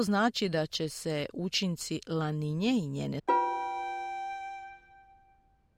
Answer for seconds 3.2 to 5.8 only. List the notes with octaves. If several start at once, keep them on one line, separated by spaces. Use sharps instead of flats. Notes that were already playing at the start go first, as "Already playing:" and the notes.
F4 B4 G5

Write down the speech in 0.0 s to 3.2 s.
znači da će se učinci laninje i njene